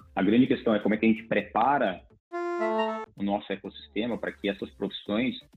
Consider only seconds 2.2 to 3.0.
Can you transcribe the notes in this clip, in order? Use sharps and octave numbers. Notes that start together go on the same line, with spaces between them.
F4
A3 E5
A#5
A4